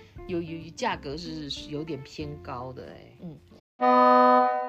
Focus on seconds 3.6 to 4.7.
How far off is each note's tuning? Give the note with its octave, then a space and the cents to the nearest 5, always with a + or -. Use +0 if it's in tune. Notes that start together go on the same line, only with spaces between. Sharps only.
B3 +25 D#5 -20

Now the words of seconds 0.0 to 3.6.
有有价格是有点偏高的哎。嗯，